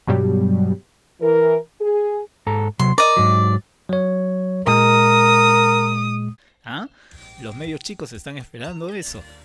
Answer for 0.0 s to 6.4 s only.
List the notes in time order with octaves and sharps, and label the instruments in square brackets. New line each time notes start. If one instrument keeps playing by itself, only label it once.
[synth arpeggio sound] G2 B2 F#3 G3
[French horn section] E3 A#4
G#4
[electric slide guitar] G#2 A4 A#5
[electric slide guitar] C3 F#3 [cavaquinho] C6
[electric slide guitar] A#4 [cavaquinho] D5 D#5
[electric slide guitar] G#2 F#3
[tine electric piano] F#3 C#5
[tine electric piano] A#2 G#3 [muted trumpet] A#4 [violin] D#6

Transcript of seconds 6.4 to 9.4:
¿Ah? Los medios chicos están esperando eso